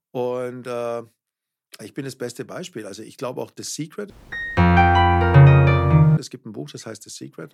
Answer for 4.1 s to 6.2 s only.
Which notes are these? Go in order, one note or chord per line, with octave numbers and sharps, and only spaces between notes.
A#6
F2
G5
B5
A#4
C#3
D#5
D5
D#3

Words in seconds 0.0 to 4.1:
Und äh, ich bin das beste Beispiel. Also ich glaube auch The Secret.